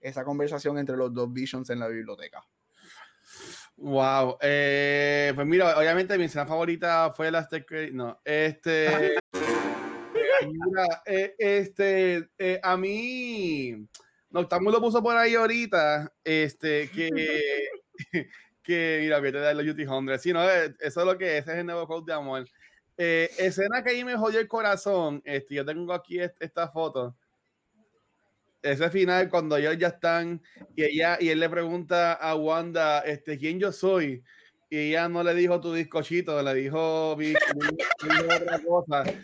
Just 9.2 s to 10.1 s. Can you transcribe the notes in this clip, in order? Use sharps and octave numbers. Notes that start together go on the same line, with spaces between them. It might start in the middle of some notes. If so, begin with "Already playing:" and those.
F#2
D#3
A#2
G2